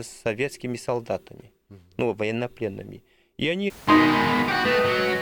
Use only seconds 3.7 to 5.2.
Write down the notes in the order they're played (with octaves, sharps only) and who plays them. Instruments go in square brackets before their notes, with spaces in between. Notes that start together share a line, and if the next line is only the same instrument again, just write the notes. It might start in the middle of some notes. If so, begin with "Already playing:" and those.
[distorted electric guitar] B2 G#3 [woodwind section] D#3 B5 [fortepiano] D#4 C6
[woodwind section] B3 G5 [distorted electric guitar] F#4 G4
[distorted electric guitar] A3 [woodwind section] B4 D#5
[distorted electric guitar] F#3
[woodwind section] G#3 C#4